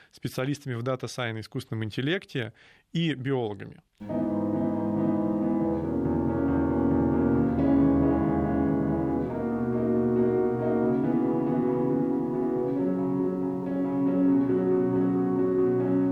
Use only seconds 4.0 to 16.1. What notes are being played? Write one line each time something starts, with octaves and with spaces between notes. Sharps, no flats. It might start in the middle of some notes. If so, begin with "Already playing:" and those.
Already playing: G#2
E3 B3 D#4
G#2
E3 B3 D#4
G#2
E3 B3 D#4
G#2
E3 B3 D#4
E2
B2 A#3 C#4
E2
B2 A#3 C#4
E2
B2 A#3 C#4
E2
B2 A#3 C#4
D#2
C#3 E3 G#3 C#4
D#2
C#3 E3 G#3 C#4
D#2
C#3 E3 G#3 C#4
D#2
C#3 E3 G#3 C#4
B2
A#3 D#4 F#4
B2
A#3 D#4 F#4
B2
A#3 D#4 F#4
B2
A#3 D#4 F#4
C#3
E3 B3 F#4
C#3
E3 B3 F#4
C#3
E3 B3 F#4
C#3
E3 B3 F#4
C#3
F#3 C#4
C#3
F#3 C#4
C#3
F#3 C#4
C#3
F#3 C#4
B2
F#3 C#4 F#4
B2
F#3 C#4 F#4
B2
F#3 C#4 F#4
B2
F#3 C#4 F#4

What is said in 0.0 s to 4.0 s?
специалистами в дата сайене, искусственном интеллекте и биологами.